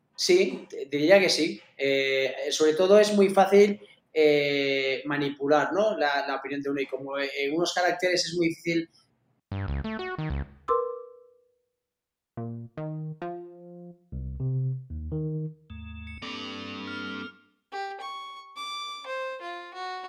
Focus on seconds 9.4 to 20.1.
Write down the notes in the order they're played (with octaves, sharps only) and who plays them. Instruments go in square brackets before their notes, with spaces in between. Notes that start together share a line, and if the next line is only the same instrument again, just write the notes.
[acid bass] G2
C#2
A3
F#4
D#3
C#2
[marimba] A#4 B4 C6 D6 E6
[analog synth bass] A#2
D#3
F3
[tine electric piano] C2
C3
D#2
D#3
[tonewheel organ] D#2 G#2 A3
[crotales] C#7
[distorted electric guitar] G2 D5 [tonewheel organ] A#3 C4 A4 [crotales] F7
[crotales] F6
[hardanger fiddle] G4
C#6
D6
C5
F4
F#4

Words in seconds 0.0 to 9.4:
sí, diría que sí. Eh, sobre todo es muy fácil manipular ¿no? la, la, opinión de uno y como en unos caracteres es muy difícil